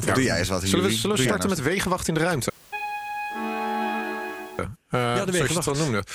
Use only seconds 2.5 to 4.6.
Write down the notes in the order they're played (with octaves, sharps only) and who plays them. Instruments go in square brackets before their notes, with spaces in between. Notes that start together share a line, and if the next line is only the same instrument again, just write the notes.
[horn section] G#5
[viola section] A3 D#4 F#4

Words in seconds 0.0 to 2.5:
voor. Doe jij eens wat. Zullen we, zullen starten nou met wegenwacht in de ruimte?